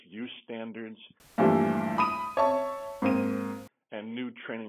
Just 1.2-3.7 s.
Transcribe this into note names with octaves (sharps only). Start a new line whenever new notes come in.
G2 A#2 E3 F3 G3 A3
B5 D#6 D#7
C#5 E5 A5 C#6
G#2 A#3 C4 D#7